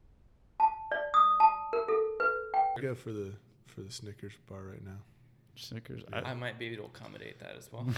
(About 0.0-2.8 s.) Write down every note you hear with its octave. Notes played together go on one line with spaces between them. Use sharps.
A5
D5
D#6
A5
A#4
A4
B4
G5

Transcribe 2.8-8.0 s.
I'd go for the for the Snickers bar right now. Snickers. I I, might be able to accommodate that as well.